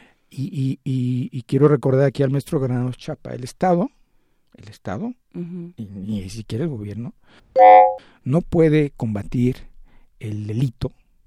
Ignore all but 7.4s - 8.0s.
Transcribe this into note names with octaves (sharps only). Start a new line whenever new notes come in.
C5 F#5 G#5